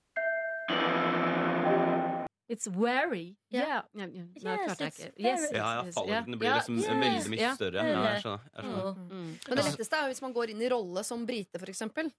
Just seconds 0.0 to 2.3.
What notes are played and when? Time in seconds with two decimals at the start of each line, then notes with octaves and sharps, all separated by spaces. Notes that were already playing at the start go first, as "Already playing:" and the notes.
0.16 E5 G6 C7
0.70 F2 E3 F#7
1.65 G4 D#5 G5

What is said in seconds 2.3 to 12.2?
It's wary. Ja. Yeah. Ja, ja, nå Yes, jeg ikke. Yes, Ja, ja, fallhøyden blir liksom yeah. veldig mye Ja. større. Ja, jeg skjønner. Jeg skjønner. Oh. Mm. Men det letteste er jo hvis man går inn i rolle som brite, for eksempel.